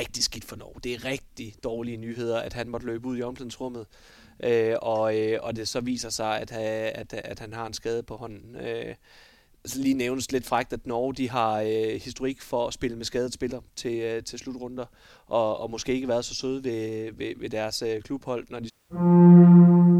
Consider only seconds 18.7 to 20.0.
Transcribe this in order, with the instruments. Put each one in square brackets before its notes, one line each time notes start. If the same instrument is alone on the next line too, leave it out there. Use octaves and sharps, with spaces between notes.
[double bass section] F3